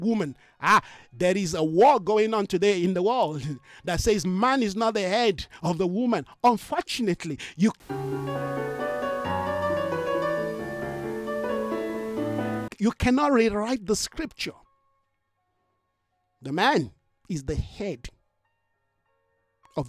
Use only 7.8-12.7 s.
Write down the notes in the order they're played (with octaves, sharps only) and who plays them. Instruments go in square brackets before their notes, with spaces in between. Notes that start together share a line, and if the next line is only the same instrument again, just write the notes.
[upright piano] C#3 G4
C#3
C#5
B3
C#5
B3 A4
B3 D5
B3 C#5
F#2 C#5
F#2 D5
D5
E3
C#5
E3 B4
C#5
E3
D5
A3
C#2
C#2
A3
A3 D5
B4
A3 C#5
A3 E4
A3
A2 D4
B3 E4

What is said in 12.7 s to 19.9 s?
you cannot rewrite the scripture. The man is the head of